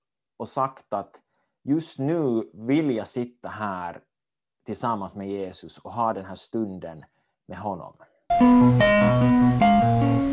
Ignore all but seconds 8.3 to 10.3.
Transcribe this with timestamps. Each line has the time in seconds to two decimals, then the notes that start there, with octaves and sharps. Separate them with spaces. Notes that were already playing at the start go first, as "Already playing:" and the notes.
Already playing: F5
8.41 B3
8.61 B2
8.80 G#3 D#5
9.01 B2
9.21 B3
9.41 B2
9.61 G#3 F5
9.82 A#2
10.01 C#4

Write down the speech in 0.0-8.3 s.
och sagt att just nu vill jag sitta här tillsammans med Jesus och ha den här stunden med honom.